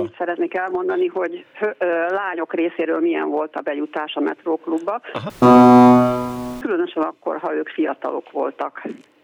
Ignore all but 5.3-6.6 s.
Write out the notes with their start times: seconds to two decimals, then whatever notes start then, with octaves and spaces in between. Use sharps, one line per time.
5.42 B2